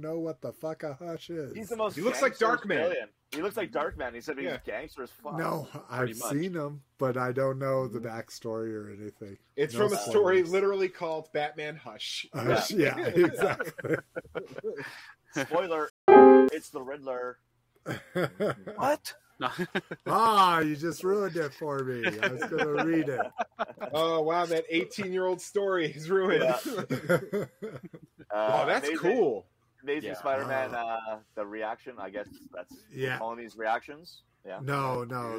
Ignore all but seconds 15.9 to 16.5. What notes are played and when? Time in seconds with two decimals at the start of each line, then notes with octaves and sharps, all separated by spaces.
16.08 G4
16.12 G#4
16.16 C4